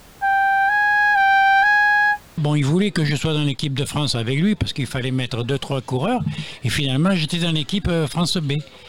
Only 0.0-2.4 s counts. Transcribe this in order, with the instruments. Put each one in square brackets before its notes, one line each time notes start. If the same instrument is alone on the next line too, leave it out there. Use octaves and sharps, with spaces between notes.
[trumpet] G5
G#5
G5
G#5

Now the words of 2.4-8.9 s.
Bon, il voulait que je sois dans l'équipe de France avec lui parce qu'il fallait mettre deux trois coureurs. Et finalement, j'étais dans l'équipe euh, France B.